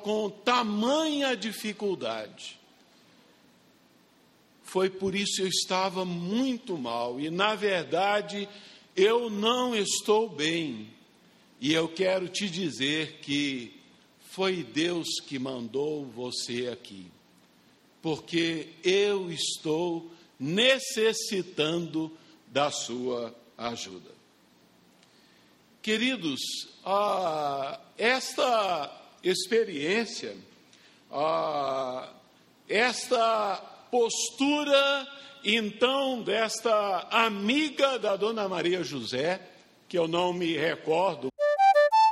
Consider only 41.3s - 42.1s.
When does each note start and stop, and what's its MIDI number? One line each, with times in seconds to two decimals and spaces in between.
41.39 41.56 74
41.58 41.71 79
41.74 41.87 74
41.92 42.07 81